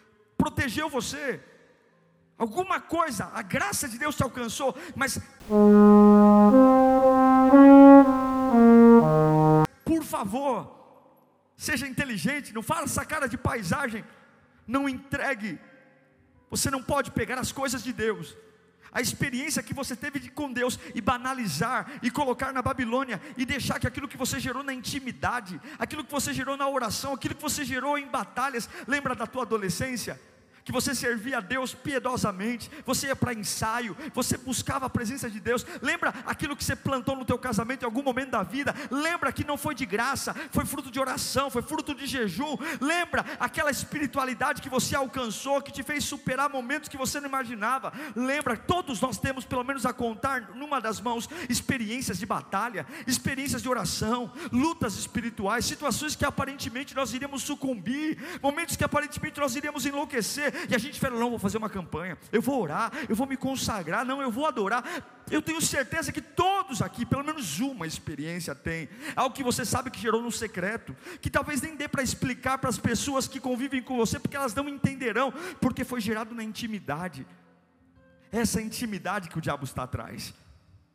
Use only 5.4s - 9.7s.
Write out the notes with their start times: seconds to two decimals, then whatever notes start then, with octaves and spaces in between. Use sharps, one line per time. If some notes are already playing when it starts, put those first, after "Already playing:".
5.50 G#3
6.51 C4
7.01 C4
7.51 C#4
8.01 C4
8.51 A#3
9.01 D#3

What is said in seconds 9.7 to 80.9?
por favor, seja inteligente, não faça essa cara de paisagem, não entregue. Você não pode pegar as coisas de Deus a experiência que você teve com Deus e banalizar e colocar na Babilônia e deixar que aquilo que você gerou na intimidade, aquilo que você gerou na oração, aquilo que você gerou em batalhas, lembra da tua adolescência? Que você servia a Deus piedosamente, você ia para ensaio, você buscava a presença de Deus. Lembra aquilo que você plantou no teu casamento em algum momento da vida? Lembra que não foi de graça, foi fruto de oração, foi fruto de jejum. Lembra aquela espiritualidade que você alcançou, que te fez superar momentos que você não imaginava. Lembra, todos nós temos pelo menos a contar numa das mãos experiências de batalha, experiências de oração, lutas espirituais, situações que aparentemente nós iríamos sucumbir, momentos que aparentemente nós iríamos enlouquecer, E a gente fala: não, vou fazer uma campanha, eu vou orar, eu vou me consagrar, não, eu vou adorar. Eu tenho certeza que todos aqui, pelo menos uma experiência tem, algo que você sabe que gerou no secreto, que talvez nem dê para explicar para as pessoas que convivem com você, porque elas não entenderão, porque foi gerado na intimidade. Essa intimidade que o diabo está atrás.